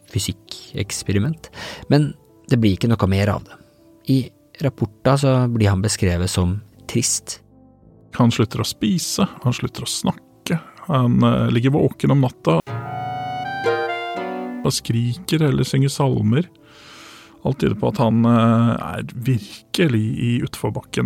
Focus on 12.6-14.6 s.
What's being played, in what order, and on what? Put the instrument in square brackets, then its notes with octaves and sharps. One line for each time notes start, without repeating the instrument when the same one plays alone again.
[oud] F2 A#2 C#3
[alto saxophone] F#5
G5
[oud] F4 A#4 D#5
[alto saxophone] F5
[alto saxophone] F#3 [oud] B3 D4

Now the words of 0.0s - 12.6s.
fysikkeksperiment. Men det blir ikke noe mer av det. I rapporter så blir han beskrevet som trist. Han slutter å spise, han slutter å snakke. Han uh, ligger våken om natta